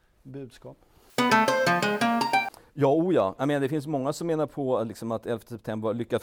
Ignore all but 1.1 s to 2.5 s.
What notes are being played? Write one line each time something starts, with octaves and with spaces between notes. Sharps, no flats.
B3
A3
C5
F3
G#3
A#3
A#5
G5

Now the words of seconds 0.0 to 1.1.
budskap?